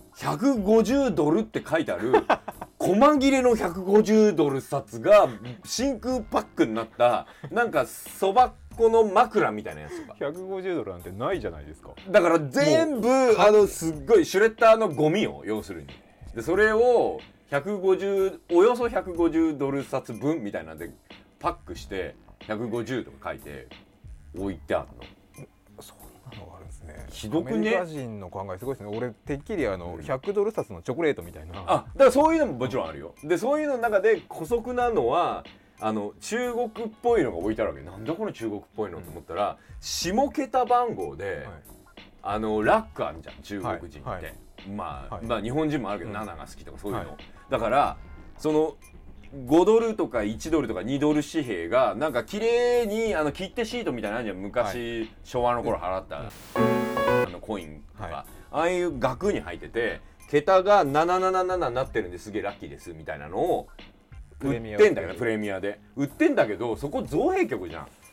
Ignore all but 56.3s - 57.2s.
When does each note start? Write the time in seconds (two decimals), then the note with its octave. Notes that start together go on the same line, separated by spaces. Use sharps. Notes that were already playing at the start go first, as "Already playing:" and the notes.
56.56 B2 A3 C#5
56.97 C#5
57.07 B2 B4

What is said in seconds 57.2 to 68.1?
あのコインとか、はい。ああいう額に入ってて桁が777になってるんですげえラッキーですみたいなのを 売っプレミアてんだけどプレミアで売ってんだけどそこ造幣局じゃん